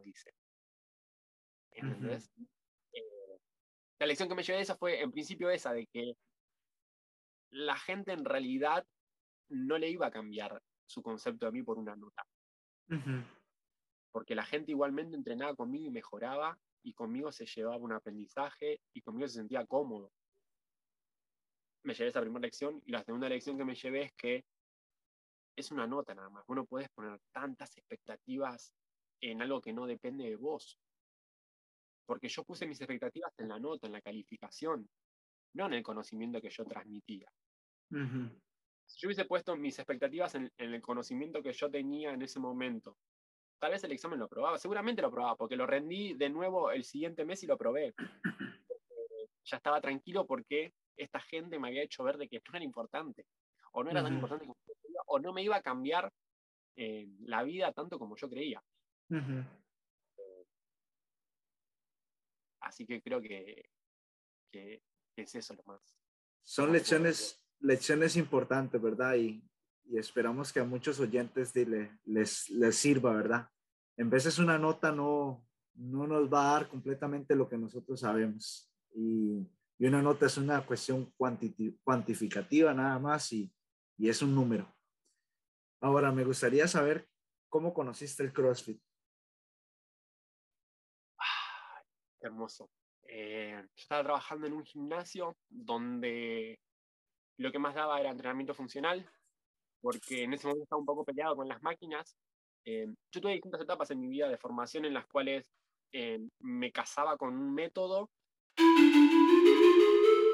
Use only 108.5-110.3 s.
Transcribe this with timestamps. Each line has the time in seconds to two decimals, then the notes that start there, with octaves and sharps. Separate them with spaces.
108.58 E4
108.76 D4
108.92 D4
109.11 E4
109.28 F4
109.45 G#4
109.56 E4
109.61 F4
109.79 G#4
110.03 A4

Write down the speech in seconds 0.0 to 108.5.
dice. Uh -huh. eh, la lección que me llevé de eso fue, en principio, esa, de que la gente en realidad no le iba a cambiar su concepto de mí por una nota. Uh -huh. porque la gente igualmente entrenaba conmigo y mejoraba, y conmigo se llevaba un aprendizaje, y conmigo se sentía cómodo. Me llevé esa primera lección, y la segunda lección que me llevé es que es una nota nada más. Vos no puedes poner tantas expectativas en algo que no depende de vos. Porque yo puse mis expectativas en la nota, en la calificación, no en el conocimiento que yo transmitía. Si yo hubiese puesto mis expectativas en, el conocimiento que yo tenía en ese momento, tal vez el examen lo probaba, seguramente lo probaba, porque lo rendí de nuevo el siguiente mes y lo probé. ya estaba tranquilo porque esta gente me había hecho ver de que no era importante, o no era tan importante como yo creía, o no me iba a cambiar eh, la vida tanto como yo creía. así que creo que, que, es eso lo más. Son lecciones, lecciones importantes, ¿verdad? Y, y esperamos que a muchos oyentes les, les sirva, ¿verdad? En veces una nota no, no nos va a dar completamente lo que nosotros sabemos. Y, y una nota es una cuestión cuantificativa nada más y, y es un número. Ahora, me gustaría saber cómo conociste el CrossFit. hermoso. Eh, yo estaba trabajando en un gimnasio donde lo que más daba era entrenamiento funcional, porque en ese momento estaba un poco peleado con las máquinas. Eh, yo tuve distintas etapas en mi vida de formación en las cuales eh, me casaba con un método